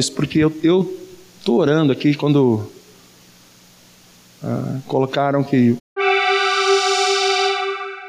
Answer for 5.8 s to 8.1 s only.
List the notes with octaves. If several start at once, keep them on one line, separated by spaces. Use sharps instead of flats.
G4 F#5 D6 E6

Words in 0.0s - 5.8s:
isso? Porque eu estou orando aqui quando ah, colocaram que